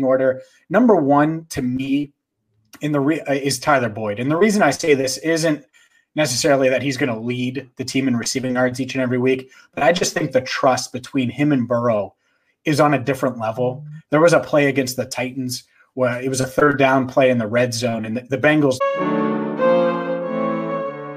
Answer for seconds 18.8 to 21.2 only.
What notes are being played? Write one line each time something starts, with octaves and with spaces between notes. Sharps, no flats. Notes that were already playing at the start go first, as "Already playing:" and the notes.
Already playing: C#5
D#3 F#3 A3 D4
F3 A#3 C#4 C5
E3 A3 C4 C#5
D3